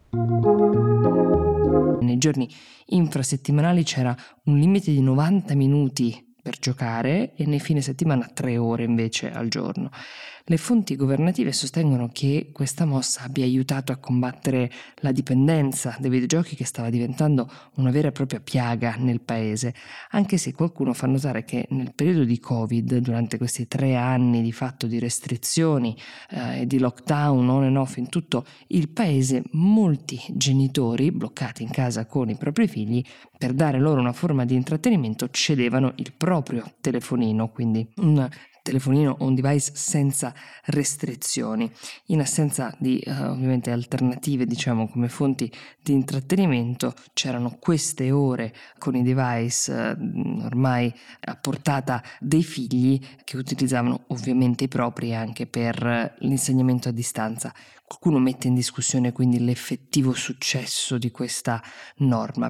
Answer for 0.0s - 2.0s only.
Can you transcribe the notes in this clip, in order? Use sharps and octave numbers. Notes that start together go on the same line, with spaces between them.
A#2 F4
F4
G#3 F4 G#4
G#4
A#2 G#4
F3 C4 D#4
D#2
D#3 C4 F4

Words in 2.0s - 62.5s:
Nei giorni infrasettimanali c'era un limite di 90 minuti per giocare e nei fine settimana 3 ore invece al giorno. Le fonti governative sostengono che questa mossa abbia aiutato a combattere la dipendenza dai videogiochi che stava diventando una vera e propria piaga nel paese, anche se qualcuno fa notare che nel periodo di Covid, durante questi tre anni di fatto di restrizioni eh, e di lockdown on and off in tutto il paese, molti genitori bloccati in casa con i propri figli per dare loro una forma di intrattenimento cedevano il proprio telefonino, quindi un telefonino o un device senza restrizioni. In assenza di uh, ovviamente alternative, diciamo come fonti di intrattenimento, c'erano queste ore con i device uh, ormai a portata dei figli che utilizzavano ovviamente i propri anche per l'insegnamento a distanza. Qualcuno mette in discussione quindi l'effettivo successo di questa norma,